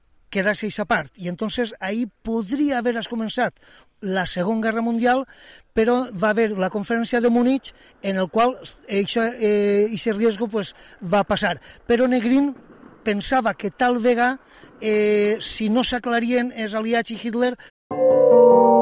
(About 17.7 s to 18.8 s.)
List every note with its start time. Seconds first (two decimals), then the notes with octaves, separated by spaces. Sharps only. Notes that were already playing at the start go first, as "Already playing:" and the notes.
17.91 D3 C5
18.10 D3 B4
18.31 A#3 A#4
18.51 G3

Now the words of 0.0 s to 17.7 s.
quedar-se a part. I entonces ahí podria haver començat la Segona Guerra Mundial, però va haver la conferència de Múnich en el qual això, eh, riesgo pues, va passar. Però Negrín pensava que tal vegada, eh, si no s'aclarien els aliats i Hitler,